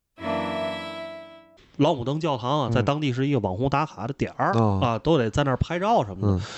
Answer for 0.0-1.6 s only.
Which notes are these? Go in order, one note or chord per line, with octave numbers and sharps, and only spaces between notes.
F#2 E3 A#3 D4 E4 E5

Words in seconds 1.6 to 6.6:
老姆登教堂啊，在当地是一个网红打卡的点儿、哦。啊，都得在那儿拍照什么的，嗯。